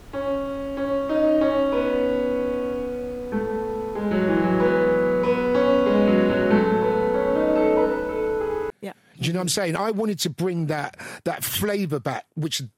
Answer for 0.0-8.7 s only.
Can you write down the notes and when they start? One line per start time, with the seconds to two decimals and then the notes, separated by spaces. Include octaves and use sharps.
0.13 C#4
0.77 C#4
1.09 D#4
1.41 C#4
1.72 B3
3.32 A3
3.95 G#3
4.11 F#3
4.28 E3
4.44 F#3
4.60 B3
5.23 B3
5.54 C#4
5.86 G#3
6.07 F#3
6.29 F#3
6.50 A3
6.82 B3
7.14 C#4
7.35 D#4
7.56 A4
7.77 B4
8.09 A4
8.41 G#4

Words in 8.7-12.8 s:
Yeah. Do you know what I'm saying? I wanted to bring that that flavour back, which